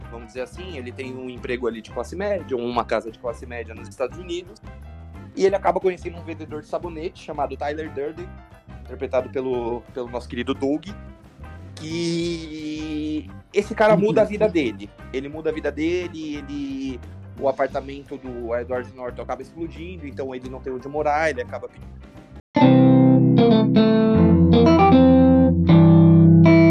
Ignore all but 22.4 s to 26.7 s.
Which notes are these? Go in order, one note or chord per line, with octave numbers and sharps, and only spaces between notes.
D4
C2 C3 E3 C4
A#3
A3
A3
F2 E3
A#3
E4
G4
C4
G2 E3 D4
E4